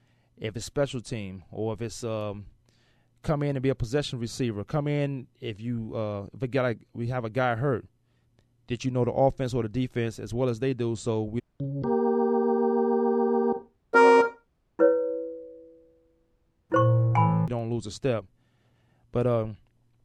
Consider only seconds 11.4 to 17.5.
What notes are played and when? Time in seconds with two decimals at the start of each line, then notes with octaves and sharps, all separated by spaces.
11.60 C#3
11.84 A#3 G4
13.94 C4 F#4 A#4 D5
14.79 E4 B4 C#5
16.72 A#2 E4 C5 C#6
17.15 A2 E3 G#5 B5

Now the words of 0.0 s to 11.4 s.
if it's special team or if it's um, come in and be a possession receiver. Come in if you uh, if a guy we have a guy hurt, that you know the offense or the defense as well as they do, so we